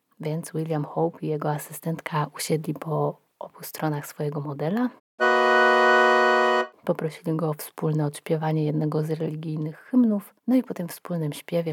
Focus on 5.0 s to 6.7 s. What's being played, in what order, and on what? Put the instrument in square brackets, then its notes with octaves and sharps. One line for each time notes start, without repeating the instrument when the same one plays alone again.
[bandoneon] A#3 F#4 B4 D#5 F#6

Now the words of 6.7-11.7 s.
Poprosili go o wspólne odśpiewanie jednego z religijnych hymnów, no i po tym wspólnym śpiewie